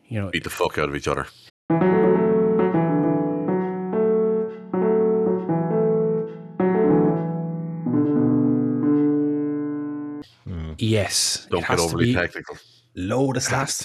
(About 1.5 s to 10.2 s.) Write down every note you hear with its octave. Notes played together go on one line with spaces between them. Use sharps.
E3
F#3
A3
F#3
A3
F#3
E3
D3
E3
F#3
A3
F#3
A3
F#3
E3
A3
F#3
A3
D3
E3
E3
B2
D3
D3
B2
D3
D3